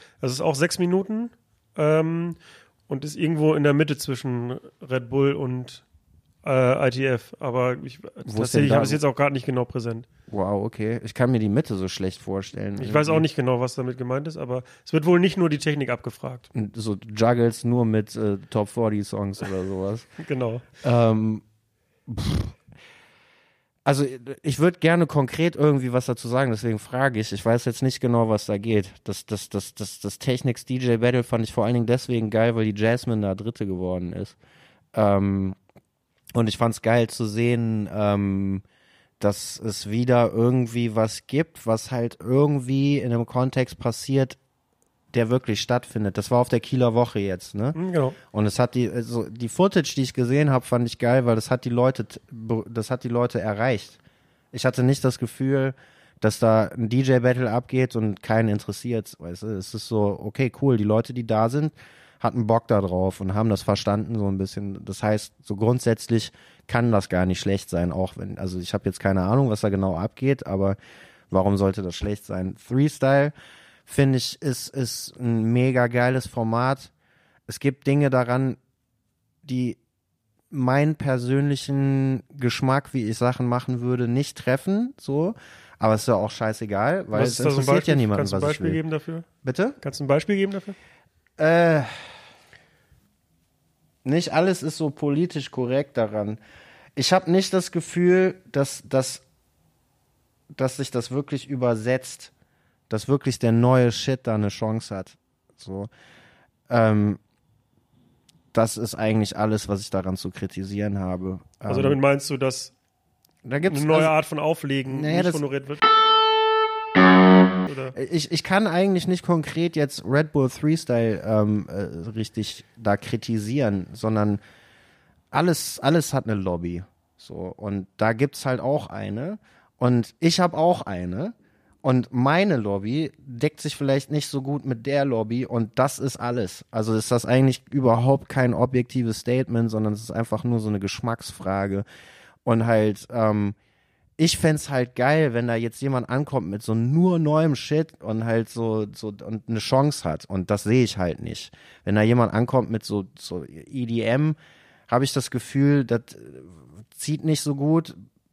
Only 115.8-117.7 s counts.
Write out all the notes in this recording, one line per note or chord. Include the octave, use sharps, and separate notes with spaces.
A4
F#2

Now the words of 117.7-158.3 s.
Oder? ich, ich kann eigentlich nicht konkret jetzt Red Bull Freestyle ähm, äh, richtig da kritisieren, sondern alles, alles hat eine Lobby. So, und da gibt's halt auch eine. Und ich habe auch eine. Und meine Lobby deckt sich vielleicht nicht so gut mit der Lobby und das ist alles. Also ist das eigentlich überhaupt kein objektives Statement, sondern es ist einfach nur so eine Geschmacksfrage. Und halt, ähm, ich fände halt geil, wenn da jetzt jemand ankommt mit so nur neuem Shit und halt so, so und eine Chance hat. Und das sehe ich halt nicht. Wenn da jemand ankommt mit so, so EDM, habe ich das Gefühl, das zieht nicht so gut